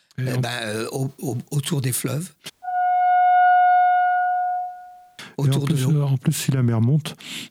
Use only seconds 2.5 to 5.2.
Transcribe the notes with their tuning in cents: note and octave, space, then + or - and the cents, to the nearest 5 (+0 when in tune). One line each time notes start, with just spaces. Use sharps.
F#5 -40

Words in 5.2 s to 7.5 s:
et en autour de plus, l'eau. en plus, si la mer monte,